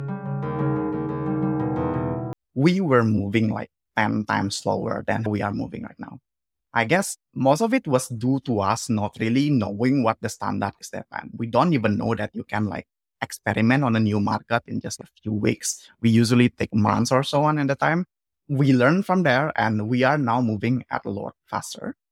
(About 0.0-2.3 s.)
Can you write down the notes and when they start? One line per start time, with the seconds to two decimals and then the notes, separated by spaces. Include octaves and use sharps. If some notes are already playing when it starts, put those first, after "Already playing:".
Already playing: C#3
0.08 G3
0.25 C#3
0.42 D#2
0.59 C#3 G#3
0.76 C#3
0.92 D#2
1.09 D#2
1.26 G3
1.42 G3
1.59 B2
1.76 E2
1.94 B2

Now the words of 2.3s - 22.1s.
we were moving like 10 times slower than we are moving right now. I guess most of it was due to us not really knowing what the standard is that time. We don't even know that you can like experiment on a new market in just a few weeks. We usually take months or so on at the time we learn from there and we are now moving at a lot faster